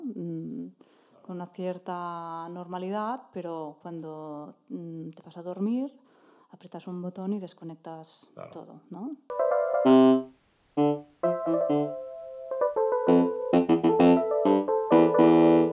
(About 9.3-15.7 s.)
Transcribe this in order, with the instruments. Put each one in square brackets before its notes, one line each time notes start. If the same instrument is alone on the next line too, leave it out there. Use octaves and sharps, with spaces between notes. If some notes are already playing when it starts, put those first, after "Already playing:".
Already playing: [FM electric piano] B4 D5
C5 E5
D5 F5
D5 F5
[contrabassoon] C3
D3
[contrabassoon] F3 [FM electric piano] C5 E5
[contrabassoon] E3 [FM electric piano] E5
[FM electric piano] D5
C5 E5
[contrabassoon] D3
[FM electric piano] C5
B4 D5
A4 C5
B4
[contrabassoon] F2 [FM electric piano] B4
[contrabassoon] F2
E2
E2
[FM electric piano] A4
[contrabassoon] F2 [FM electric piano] B4
[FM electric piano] E5
D5
[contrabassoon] G2 [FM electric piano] A4 C5
[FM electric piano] A4 C5
[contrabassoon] E2 [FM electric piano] B4 D5
[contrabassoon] E2 [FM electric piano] B4 D5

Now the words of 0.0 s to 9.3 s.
Mm, con una cierta normalidad, pero cuando mm, te vas a dormir, apretas un botón y desconectas claro. todo, ¿no?